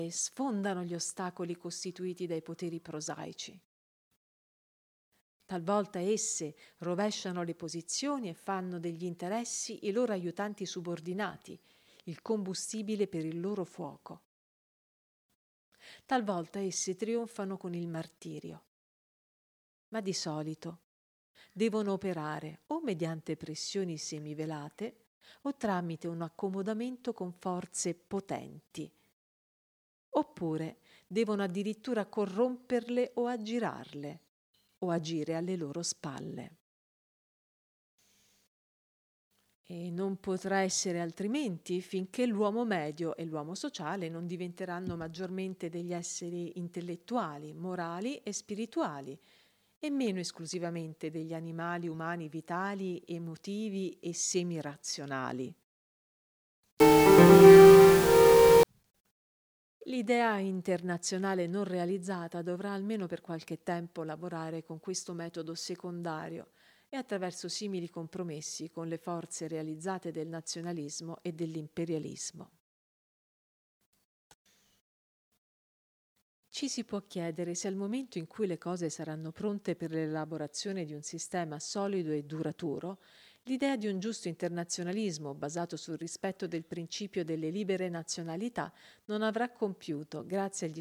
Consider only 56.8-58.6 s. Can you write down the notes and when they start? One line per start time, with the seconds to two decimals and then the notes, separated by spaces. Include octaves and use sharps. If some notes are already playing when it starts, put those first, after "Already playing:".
Already playing: D#3 A4
57.06 G3
57.18 F3
57.29 G3
57.40 G4
58.06 A#4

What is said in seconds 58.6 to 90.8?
L'idea internazionale non realizzata dovrà almeno per qualche tempo lavorare con questo metodo secondario e attraverso simili compromessi con le forze realizzate del nazionalismo e dell'imperialismo. Ci si può chiedere se al momento in cui le cose saranno pronte per l'elaborazione di un sistema solido e duraturo, L'idea di un giusto internazionalismo basato sul rispetto del principio delle libere nazionalità non avrà compiuto, grazie agli